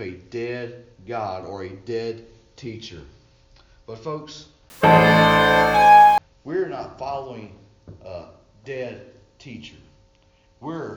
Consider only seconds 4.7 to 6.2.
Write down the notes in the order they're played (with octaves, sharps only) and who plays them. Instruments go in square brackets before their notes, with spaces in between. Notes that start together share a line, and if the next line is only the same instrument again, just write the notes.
[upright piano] A1 [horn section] D4 A4 C5 [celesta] D#5 A5 A6
[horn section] G#5